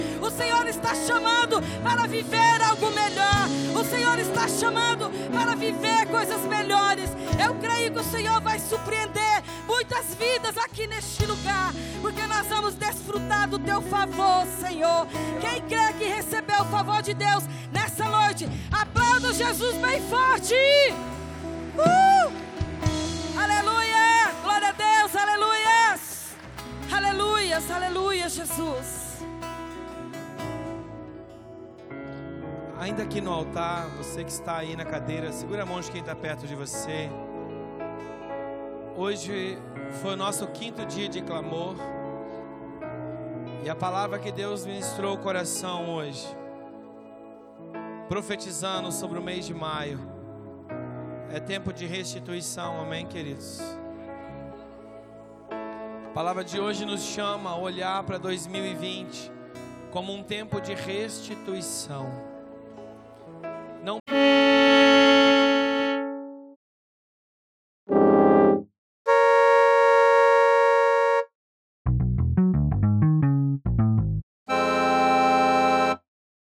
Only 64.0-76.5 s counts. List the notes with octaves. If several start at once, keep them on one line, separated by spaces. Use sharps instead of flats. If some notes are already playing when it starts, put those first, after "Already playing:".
C#4 A4
F2 G#2 G3 C#4 G4
A#4 C#5
B1
B1
E1
F#3
D2
G1
G#2
D#3
C#3
A#1
A2
G#1
F2 G#3 C4 G5 E6